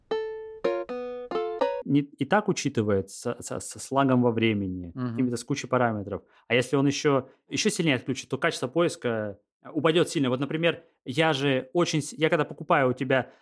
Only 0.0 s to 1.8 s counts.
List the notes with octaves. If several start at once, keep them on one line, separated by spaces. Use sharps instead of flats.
A4
F4 A#4 C#5
B3
F4 A4
B4 C#5 A#5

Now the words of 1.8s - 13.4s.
не, и так учитывает со, со, со слагом во времени, угу. какими-то с кучей параметров. А если он еще, еще сильнее отключит, то качество поиска упадет сильно. Вот, например, я же очень... Я когда покупаю у тебя